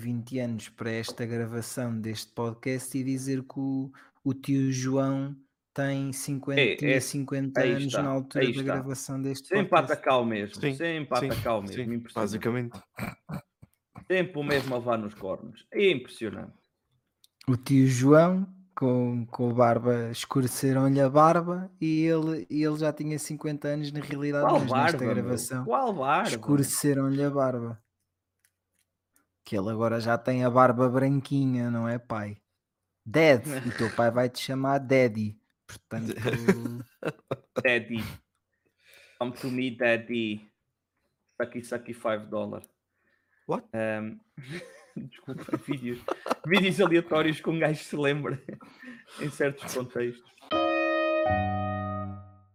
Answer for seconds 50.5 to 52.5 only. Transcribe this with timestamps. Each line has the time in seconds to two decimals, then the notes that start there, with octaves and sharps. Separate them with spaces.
50.52 E4 C#5 D#5 F5
51.26 G2 F#5